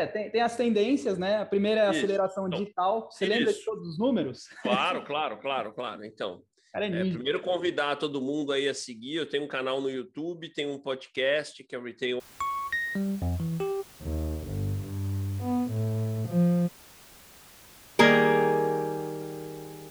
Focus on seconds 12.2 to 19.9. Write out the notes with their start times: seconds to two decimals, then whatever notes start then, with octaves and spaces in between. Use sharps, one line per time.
12.40 C#6
12.73 A#6
12.95 G3
13.22 F2
13.40 E3
13.60 G4
14.02 D#2
14.46 G1
14.81 G2
15.42 B3
15.71 A2
16.29 F3
17.99 D#3 G3 A#3 G#4 A#4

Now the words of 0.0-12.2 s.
É, tem, tem, as tendências, né? A primeira é a isso. aceleração então, digital. Você isso. lembra de todos os números? Claro, claro, claro, claro. Então, é, é primeiro convidar todo mundo aí a seguir. Eu tenho um canal no YouTube, tenho um podcast que é o Retail